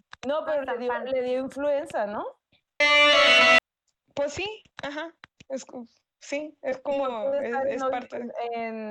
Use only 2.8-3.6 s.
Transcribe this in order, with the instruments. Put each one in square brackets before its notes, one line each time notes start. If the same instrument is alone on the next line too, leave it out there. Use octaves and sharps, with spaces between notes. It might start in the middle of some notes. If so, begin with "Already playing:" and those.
Already playing: [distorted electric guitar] D4 [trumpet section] D5
[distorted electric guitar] C#4 [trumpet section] E5
[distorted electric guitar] B3
B3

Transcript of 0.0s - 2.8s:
No, pero le dio, le dio influenza, ¿no?